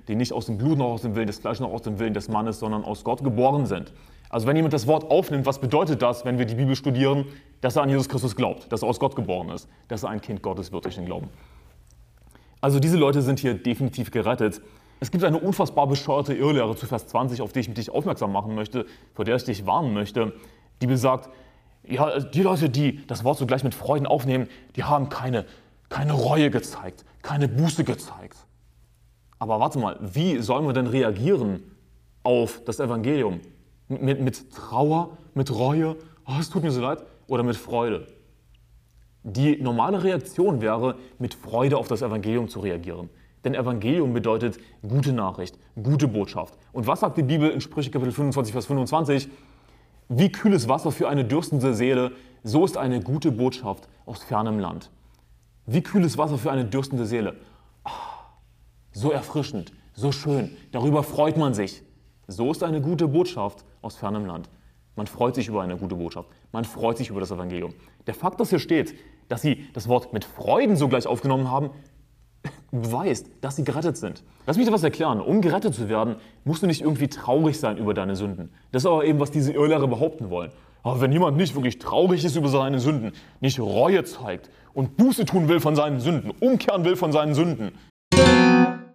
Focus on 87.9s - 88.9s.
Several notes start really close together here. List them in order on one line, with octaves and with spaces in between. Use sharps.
F#3 C4 F3 B3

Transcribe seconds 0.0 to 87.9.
die nicht aus dem Blut noch aus dem Willen des Fleisches noch aus dem Willen des Mannes, sondern aus Gott geboren sind. Also wenn jemand das Wort aufnimmt, was bedeutet das, wenn wir die Bibel studieren, dass er an Jesus Christus glaubt, dass er aus Gott geboren ist, dass er ein Kind Gottes wird durch den Glauben. Also diese Leute sind hier definitiv gerettet. Es gibt eine unfassbar bescheuerte Irrlehre zu Vers 20, auf die ich dich aufmerksam machen möchte, vor der ich dich warnen möchte, die besagt, ja, die Leute, die das Wort so gleich mit Freuden aufnehmen, die haben keine, keine Reue gezeigt, keine Buße gezeigt. Aber warte mal, wie sollen wir denn reagieren auf das Evangelium? Mit, mit Trauer, mit Reue, oh, es tut mir so leid, oder mit Freude? Die normale Reaktion wäre, mit Freude auf das Evangelium zu reagieren. Denn Evangelium bedeutet gute Nachricht, gute Botschaft. Und was sagt die Bibel in Sprüche Kapitel 25, Vers 25? Wie kühles Wasser für eine dürstende Seele, so ist eine gute Botschaft aus fernem Land. Wie kühles Wasser für eine dürstende Seele. Ah, so erfrischend, so schön, darüber freut man sich. So ist eine gute Botschaft aus fernem Land. Man freut sich über eine gute Botschaft. Man freut sich über das Evangelium. Der Fakt, dass hier steht, dass sie das Wort mit Freuden sogleich aufgenommen haben, beweist, dass sie gerettet sind. Lass mich dir was erklären. Um gerettet zu werden, musst du nicht irgendwie traurig sein über deine Sünden. Das ist aber eben, was diese Irrlehrer behaupten wollen. Aber wenn jemand nicht wirklich traurig ist über seine Sünden, nicht Reue zeigt und Buße tun will von seinen Sünden, umkehren will von seinen Sünden,